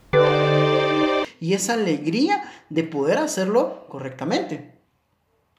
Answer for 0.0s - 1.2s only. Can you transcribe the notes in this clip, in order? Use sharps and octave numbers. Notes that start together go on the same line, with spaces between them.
D3 D#4 G4 B4 C5 D5 D6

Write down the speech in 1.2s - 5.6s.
y esa alegría de poder hacerlo correctamente.